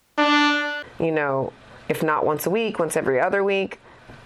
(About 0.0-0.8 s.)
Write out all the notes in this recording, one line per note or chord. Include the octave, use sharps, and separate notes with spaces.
D4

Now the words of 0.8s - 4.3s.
You know, if not once a week, once every other week.